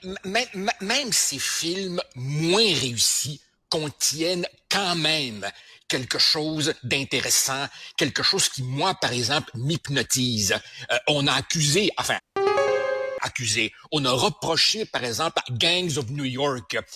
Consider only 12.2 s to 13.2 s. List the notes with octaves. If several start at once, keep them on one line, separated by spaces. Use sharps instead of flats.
G4
G#4
C#5
C5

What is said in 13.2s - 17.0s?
accusé, on a reproché, par exemple, à Gangs of New York